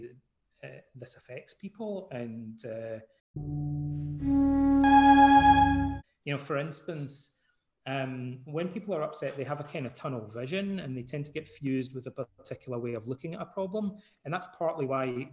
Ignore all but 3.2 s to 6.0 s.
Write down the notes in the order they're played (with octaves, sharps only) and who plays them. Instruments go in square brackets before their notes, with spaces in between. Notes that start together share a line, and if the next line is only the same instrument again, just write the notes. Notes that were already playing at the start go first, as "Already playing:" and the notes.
[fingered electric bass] F1 D3
[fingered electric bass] D#1 [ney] C#4
[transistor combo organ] G#5
[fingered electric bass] F#1 C2 E3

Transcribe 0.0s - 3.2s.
that uh, this affects people, and uh,